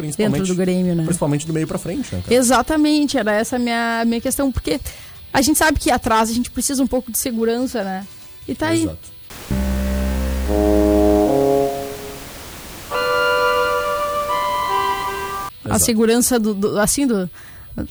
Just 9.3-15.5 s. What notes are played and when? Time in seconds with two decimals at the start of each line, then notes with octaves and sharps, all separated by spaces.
9.50 C2
10.47 G#2
11.26 C#3
12.91 B4 D5 F6
14.29 B5 C6
14.69 G4
15.07 G4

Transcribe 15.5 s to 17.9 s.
A segurança do, do assim, do,